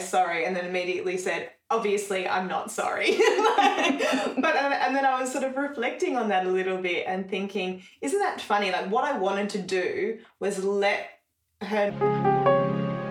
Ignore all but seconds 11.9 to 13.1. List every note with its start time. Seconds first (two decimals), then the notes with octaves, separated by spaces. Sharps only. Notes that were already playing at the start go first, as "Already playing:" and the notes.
Already playing: C#3 F3 G#3
12.01 G#4
12.24 G4
12.46 C#5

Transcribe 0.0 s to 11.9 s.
sorry. And then immediately said, obviously, I'm not sorry. but, um, and then I was sort of reflecting on that a little bit and thinking, isn't that funny? Like, what I wanted to do was let her